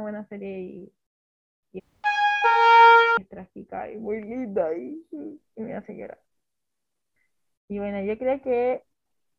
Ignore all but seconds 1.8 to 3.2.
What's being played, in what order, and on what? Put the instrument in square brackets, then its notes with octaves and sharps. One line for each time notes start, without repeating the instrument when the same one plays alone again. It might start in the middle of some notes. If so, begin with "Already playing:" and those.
[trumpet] G#5
A#4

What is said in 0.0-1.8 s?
buena serie y, y